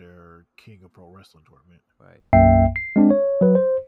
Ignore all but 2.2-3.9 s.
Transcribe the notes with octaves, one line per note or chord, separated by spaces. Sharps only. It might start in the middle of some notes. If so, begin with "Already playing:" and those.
B1 F#2 A#3 E5 G5 C7
C7
G#3 C4 D4
C#5
F#3 B4
C5